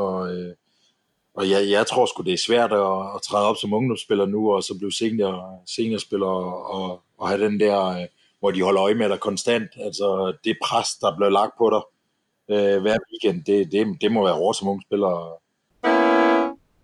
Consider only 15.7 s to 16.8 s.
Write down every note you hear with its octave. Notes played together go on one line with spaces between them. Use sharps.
A#3 B3 C#4 E4